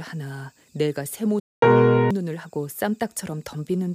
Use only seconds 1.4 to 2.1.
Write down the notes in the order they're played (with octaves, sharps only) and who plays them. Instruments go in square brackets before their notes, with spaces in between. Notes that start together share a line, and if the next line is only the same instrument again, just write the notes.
[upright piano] B2 G#3 A#4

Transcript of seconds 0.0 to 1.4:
하나 내가 세모